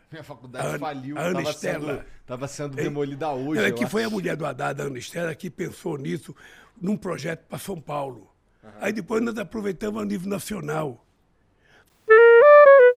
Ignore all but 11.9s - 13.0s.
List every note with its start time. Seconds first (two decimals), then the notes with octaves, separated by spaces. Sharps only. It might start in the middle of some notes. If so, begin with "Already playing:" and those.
12.10 A4
12.18 A#4
12.42 D5
12.66 C#5
12.79 B4